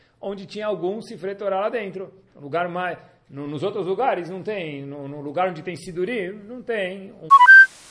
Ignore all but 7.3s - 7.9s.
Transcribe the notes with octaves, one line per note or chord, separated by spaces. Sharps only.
C#6
B5
G6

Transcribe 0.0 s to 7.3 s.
onde tinha algum Sifre Torah lá dentro. Lugar mais, no, nos outros lugares não tem, no, no, lugar onde tem Sidurim, não tem um